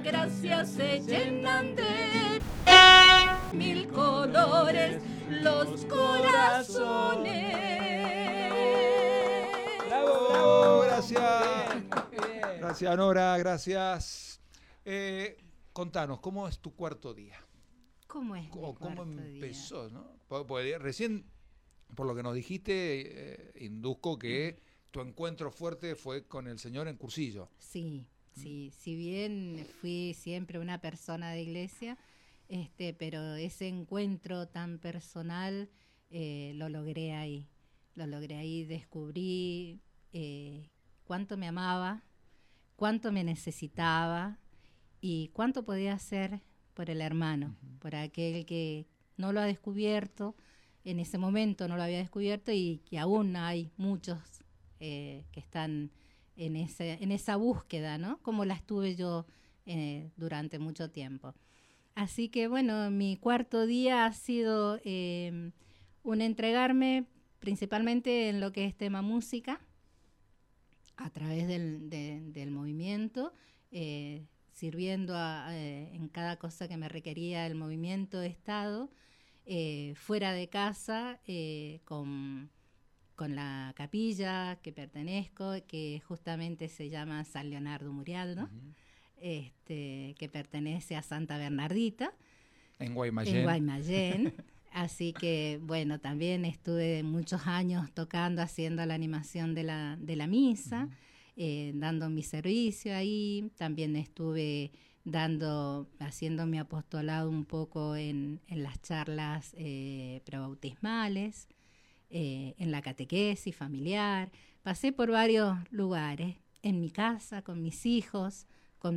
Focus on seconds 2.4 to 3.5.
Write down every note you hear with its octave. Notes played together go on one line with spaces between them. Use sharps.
F#4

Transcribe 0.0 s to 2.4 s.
gracia se llenan de